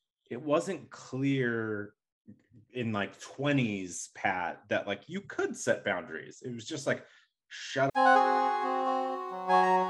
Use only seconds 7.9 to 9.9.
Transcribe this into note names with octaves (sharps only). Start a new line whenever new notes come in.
C4 G#5
F#5
F#4 G#4 G#5
F#4
C4
F#4
F#4
F#3
F#4 G#5
A#5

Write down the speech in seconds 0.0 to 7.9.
it wasn't clear in like 20s pat that like you could set boundaries. It was just like shut